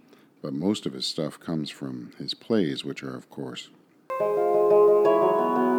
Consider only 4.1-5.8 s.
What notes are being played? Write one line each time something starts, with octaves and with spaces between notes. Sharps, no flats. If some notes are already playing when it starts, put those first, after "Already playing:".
Already playing: C5
G#3
F4
G#3
G#3
G#3
E4 C#5
F#3
B3
B3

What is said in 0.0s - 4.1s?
But most of his stuff comes from his plays, which are, of course,